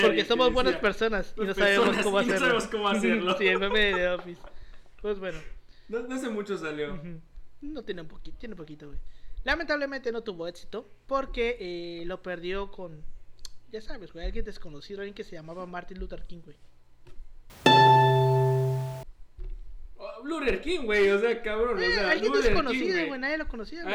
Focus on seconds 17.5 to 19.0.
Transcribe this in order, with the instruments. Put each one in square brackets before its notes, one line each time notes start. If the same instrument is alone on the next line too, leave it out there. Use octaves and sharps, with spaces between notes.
[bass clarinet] C3 [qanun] A5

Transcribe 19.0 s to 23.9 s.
Oh, Luther King, güey, o sea, cabrón. Eh, o sea, alguien Luther desconocido, güey, nadie lo conocía, güey.